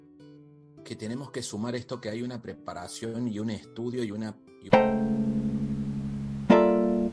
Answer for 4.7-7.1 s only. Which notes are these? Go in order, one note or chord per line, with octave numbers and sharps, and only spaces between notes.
C#2 A3 C5 F#5 G5 A#5
G3 A#3 F4 A4 D5 E5